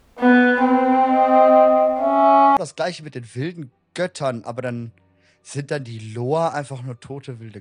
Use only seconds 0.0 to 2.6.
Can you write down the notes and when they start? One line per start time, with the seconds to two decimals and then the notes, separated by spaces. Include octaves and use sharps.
0.19 B3 B4
0.64 C4
1.10 D#5
2.00 C#4 E5